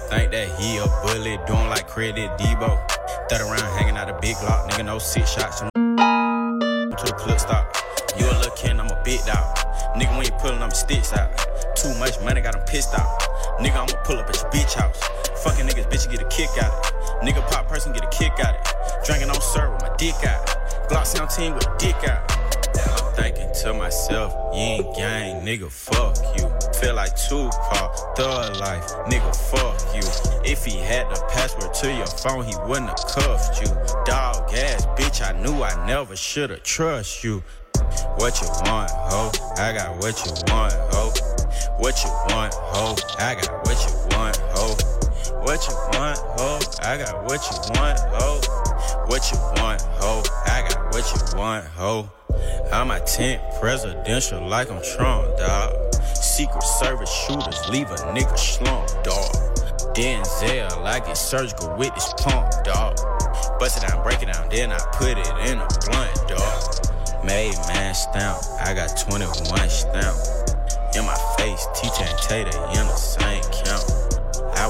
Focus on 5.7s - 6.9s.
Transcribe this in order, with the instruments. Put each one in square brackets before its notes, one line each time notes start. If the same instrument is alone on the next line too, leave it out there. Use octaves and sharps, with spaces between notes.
[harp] A#3
[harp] D#5 D#6 F6 [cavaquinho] G#5 A#5 B5
[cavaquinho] D5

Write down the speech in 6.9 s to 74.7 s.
him to the clip stop. You a little kid, I'm a big dog. Nigga, when you pulling them sticks out. Too much money, got him pissed off. Nigga, I'ma pull up at your bitch house. Fucking niggas, bitch, you get a kick out it. Nigga, pop person, get a kick out it. Drinking on syrup with my dick out. Glock 17 with a dick out. I'm thinking to myself, you ain't gang, nigga, fuck you. Feel like Tupac, thug life, nigga, fuck you. If he had the password to your phone, he wouldn't have cuffed you. Dog ass bitch, I knew I never should've trust you. What you want, ho? I got what you want, ho. What you want, ho? I got what you want, ho. What you want, ho? I got what you want, ho. What you want, ho? I got what you want, ho. I'm a 10th presidential like I'm Trump, dog. Secret Service shooters leave a nigga slump, dog. Denzel, I get surgical with this pump, dog. Bust it down, break it down, then I put it in a blunt, dog. Made man stamp, I got 21 stamp. In my face, and Tater in the same count. I